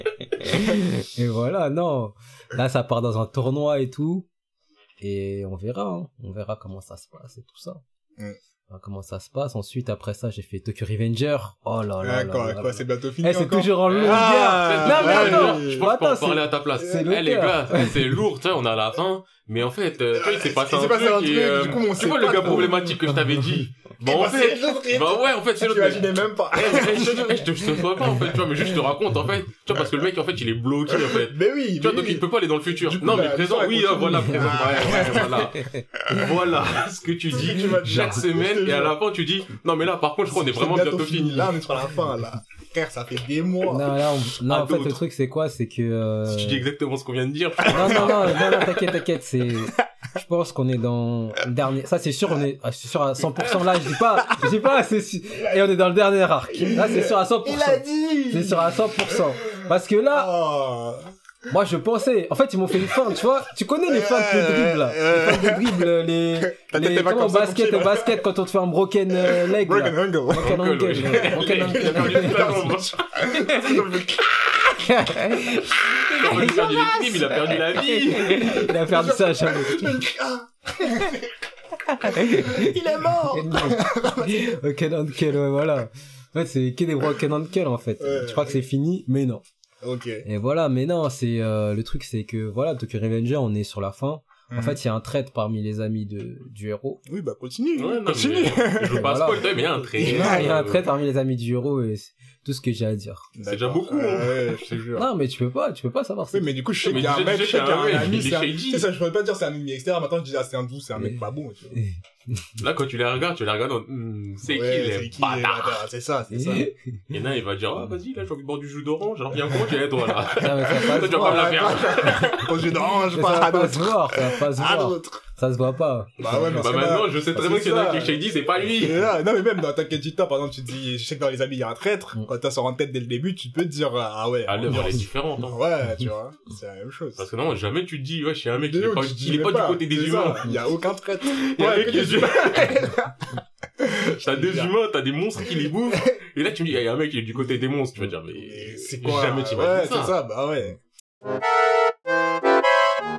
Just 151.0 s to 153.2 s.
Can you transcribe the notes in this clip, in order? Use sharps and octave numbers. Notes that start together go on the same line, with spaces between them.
G#2 C3 G#3
A4 A#4 E5 F#5
E3 C5
C#4 F4 G4 A4 B4 E5
C5 C#5 E5 G#5 B5 C6
D#2 G#4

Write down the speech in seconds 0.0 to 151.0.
et voilà, non. Là, ça part dans un tournoi et tout. Et on verra, hein. on verra comment ça se passe et tout ça. Mm. Verra Comment ça se passe. Ensuite, après ça, j'ai fait Tokyo Revenger. Oh là là. là D'accord, là quoi, c'est bientôt fini. Eh, c'est toujours en longueur. Ah, non, mais attends. Je pense qu'on peut en attends, parler c'est- à ta place. c'est Eh, le les gars, c'est lourd, tu sais, on a la fin. Mais en fait, euh, tu vois, il s'est passé un truc. passé un truc, et, euh, du coup, on c'est sait quoi pas le gars problématique que je t'avais dit? Bah, en fait, l'autre, bah ouais, en fait, c'est Tu le imaginais même pas. Eh, eh, je te jure, eh, je te je te pas, en fait, tu vois, mais juste je te raconte, en fait. Tu vois, parce que le mec, en fait, il est bloqué, en fait. Mais oui, Tu vois, donc il peut pas aller dans le futur. Non, la- mais présent, oui, hein, voilà, présent. Ah. Ouais, voilà. Voilà ce que tu dis chaque semaine, et à la fin, tu dis, non, mais là, par contre, je crois qu'on est vraiment C'est bientôt fini. Là, on est sur la fin, là. Frère, ça fait des mois. Non, là, on- non, en fait, le truc, c'est quoi? C'est que, euh, Si tu dis exactement ce qu'on vient de dire, non, non, non, non, non, t'inquiète, t'inquiète, c'est, je pense qu'on est dans le dernier, ça c'est sûr, on est, ah, c'est sûr à 100%, là, je dis pas, je dis pas, c'est sûr, et on est dans le dernier arc. Là, c'est sûr à 100%. Il a dit C'est sûr à 100%. Parce que là, Oh. Moi je pensais, en fait ils m'ont fait une feinte, tu vois, tu connais les feintes de dribble là, les feintes de dribble, les, tête les est pas comment, mon basket, là. basket quand on te fait un broken euh, leg là. Broken angle. Broken ouais. Broken Il a- il a perdu. Il a perdu les films, il a perdu la vie. Il a perdu ça à jamais. Il est mort Broken ankle, ouais, voilà. En fait, c'est que des broken ankle en fait. Ouais. je crois que c'est fini, mais non. Ok. Et voilà, mais non, c'est euh, le truc, c'est que voilà, Tokyo Revenger, on est sur la fin. En fait, il y a un trait parmi les amis de du héros. oui, bah continue. Ouais, non, continue. mais Je veux pas Voilà. spoiler, mais il y a un trait. Il y a un trait parmi les amis du héros et c'est tout ce que j'ai à dire. C'est déjà beaucoup, hein. Ouais, je te jure. Non, mais tu peux pas, tu peux pas savoir. Oui, mais du coup, je sais Mais qu'il y a un mec, je sais qu'il y a un ami, c'est un... shady. Tu sais, ça, je pourrais pas dire c'est un ennemi externe, maintenant je dis, ah, c'est un doux, c'est un mec pas bon, tu vois. Là, quand tu les regardes, tu les regardes, en- Hmm, c'est Ouais, qui les bâtards C'est ça, c'est ça. Il y en a, il va dire, ah, vas-y, là, j'ai envie de boire du jus d'orange. Alors, viens, comment tu es, toi, là? Toi, tu vas pas me la faire. Yeux d'orange, pas à d'autres. pas À voir. d'autres. Ça se voit pas. Bah ouais, mais Bah, c'est maintenant, là- je sais très parce bien que qu'il y en a ça- qui est shady, c'est pas lui. Non, mais même dans Attack on Titan, par exemple, tu te dis, je sais que dans les amis, il y a un traître. Mm. Quand t'as sur en tête dès le début, tu peux te dire, ah ouais. À l'œuvre, elle est dit- différente, hein. Ouais, tu vois. C'est la même chose. Parce que non, jamais tu te dis, ouais, je suis un mec, il De est pas, il est pas du côté des c'est humains. Il y a aucun traître. Il y a Ouais, que des humains. T'as des humains, t'as des monstres qui les bouffent. Et là, tu me dis, il y a un mec qui est du côté des monstres. Tu vas dire, mais c'est quoi Jamais tu Ouais, vas dire c'est ça. ça, bah ouais.